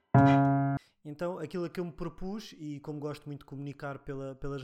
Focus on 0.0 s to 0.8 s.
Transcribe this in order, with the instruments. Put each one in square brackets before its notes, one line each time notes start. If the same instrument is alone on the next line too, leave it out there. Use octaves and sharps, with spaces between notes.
[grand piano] C#3